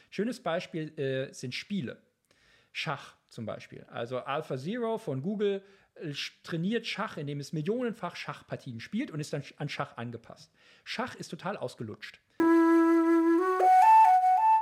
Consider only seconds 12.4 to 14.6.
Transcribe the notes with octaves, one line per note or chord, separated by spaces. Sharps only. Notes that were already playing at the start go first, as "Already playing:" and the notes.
Already playing: E4
F#4
F#5
A5
F#5
F#5
A5